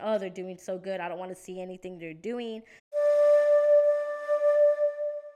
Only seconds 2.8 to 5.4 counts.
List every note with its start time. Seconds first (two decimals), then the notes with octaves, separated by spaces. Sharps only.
2.94 D5
3.85 D5